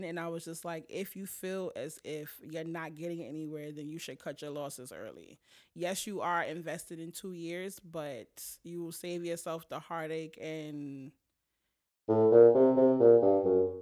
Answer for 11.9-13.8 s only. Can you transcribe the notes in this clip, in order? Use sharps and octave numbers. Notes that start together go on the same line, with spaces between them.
A2
A#2
C3
C3
A#2
G2
F#2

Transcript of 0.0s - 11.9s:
And I was just like, if you feel as if you're not getting anywhere, then you should cut your losses early. Yes, you are invested in two years, but you will save yourself the heartache and